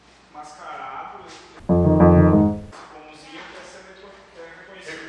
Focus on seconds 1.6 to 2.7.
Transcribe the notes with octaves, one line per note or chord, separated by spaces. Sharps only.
F2
D#3
F2
D#3
G#2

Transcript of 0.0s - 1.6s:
mascarado, esse